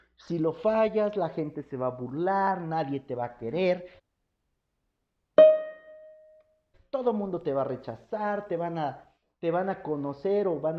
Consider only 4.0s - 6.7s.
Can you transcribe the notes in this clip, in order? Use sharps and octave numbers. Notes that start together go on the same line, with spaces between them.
D#5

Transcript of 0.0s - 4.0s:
si lo fallas, la gente se va a burlar, nadie te va a querer,